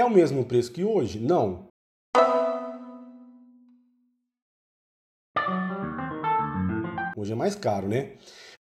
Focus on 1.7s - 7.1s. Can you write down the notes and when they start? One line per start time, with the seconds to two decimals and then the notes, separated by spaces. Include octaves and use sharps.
2.15 B3 C4 E5
5.36 D5
5.48 F#3
5.70 G3
5.83 D#2
5.98 C4
6.11 D#3
6.24 A4
6.39 D2
6.54 F#2
6.69 A2
6.84 F3
6.98 G5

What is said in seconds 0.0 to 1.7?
o mesmo preço que hoje? Não,